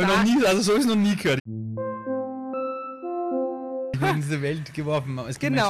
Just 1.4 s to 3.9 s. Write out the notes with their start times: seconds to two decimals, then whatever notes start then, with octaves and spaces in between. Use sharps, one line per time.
1.45 A2
1.77 C5
2.07 C4
2.54 E6
3.02 F4
3.31 C4